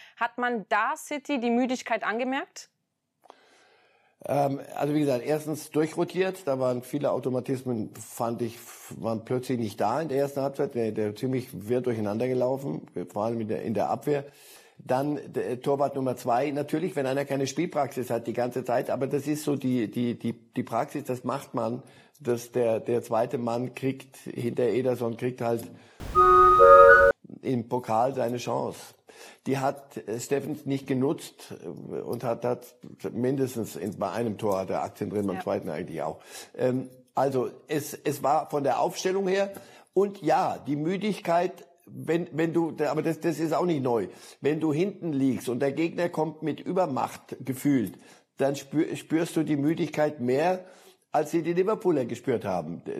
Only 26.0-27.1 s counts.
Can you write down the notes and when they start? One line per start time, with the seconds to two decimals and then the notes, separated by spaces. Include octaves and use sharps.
26.16 F#4 D#6
26.58 A#4 C#5
26.89 F#6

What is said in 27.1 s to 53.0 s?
im Pokal seine Chance. Die hat Steffens nicht genutzt und hat, hat mindestens in, bei einem Tor hat er Aktien drin, beim ja. zweiten eigentlich auch. Ähm, also es, es war von der Aufstellung her und ja, die Müdigkeit wenn, wenn du, aber das, das ist auch nicht neu. Wenn du hinten liegst und der Gegner kommt mit Übermacht gefühlt, dann spür, spürst du die Müdigkeit mehr, als sie die Liverpooler gespürt haben.